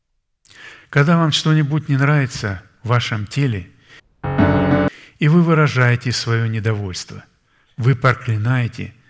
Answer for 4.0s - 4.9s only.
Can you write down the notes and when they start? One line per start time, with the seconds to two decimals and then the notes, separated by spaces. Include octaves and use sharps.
4.24 F#1
4.38 F#2 D3
4.53 F#1
4.71 D3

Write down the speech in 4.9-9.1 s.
и вы выражаете свое недовольство, вы проклинаете